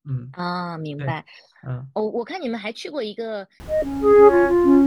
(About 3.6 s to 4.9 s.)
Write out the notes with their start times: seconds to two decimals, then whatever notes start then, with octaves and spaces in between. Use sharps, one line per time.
3.69 D#5
3.84 C#4
4.01 G#4
4.16 C#4
4.32 F4
4.47 F4
4.63 C#4